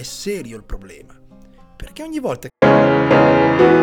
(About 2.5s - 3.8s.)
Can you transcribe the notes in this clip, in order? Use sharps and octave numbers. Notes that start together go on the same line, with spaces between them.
E2 C#3 G#3 C#4
E2 C#3 G#3 C#4
E3 B3 F#4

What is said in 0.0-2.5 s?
serio il problema. Perché ogni volta